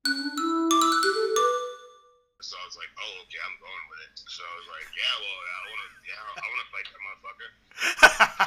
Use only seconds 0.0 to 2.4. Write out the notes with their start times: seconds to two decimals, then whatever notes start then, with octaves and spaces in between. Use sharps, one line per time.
0.05 C#4 F#6
0.21 D4
0.38 E4 E6
0.71 D6
0.82 E6
0.92 F#6
1.03 G4 F#6
1.15 A4
1.36 B4 D6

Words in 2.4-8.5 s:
So I was like, Oh, okay, I'm going with it. So I was like, Yeah, well I wanna yeah, I wanna fight that motherfucker.